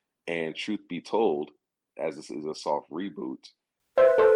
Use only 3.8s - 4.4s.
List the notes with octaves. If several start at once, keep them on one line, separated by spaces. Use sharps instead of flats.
B4 C5 E5
A4 C5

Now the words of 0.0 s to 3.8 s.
And truth be told, as this is a soft reboot,